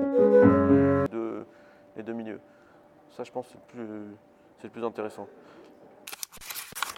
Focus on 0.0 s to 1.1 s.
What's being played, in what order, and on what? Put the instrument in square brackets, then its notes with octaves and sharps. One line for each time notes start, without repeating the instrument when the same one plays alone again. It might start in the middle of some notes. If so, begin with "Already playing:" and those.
Already playing: [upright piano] C#4
[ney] B4
[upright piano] G#3
[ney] B4
[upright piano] F#2
[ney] C#5
[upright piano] C#3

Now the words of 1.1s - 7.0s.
deux, milieux. Ça, je pense, c'est le plus intéressant.